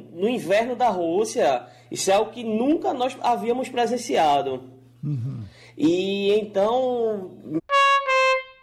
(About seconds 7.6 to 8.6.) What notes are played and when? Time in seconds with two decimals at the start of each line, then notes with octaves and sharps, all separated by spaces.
7.72 C#5
8.08 C5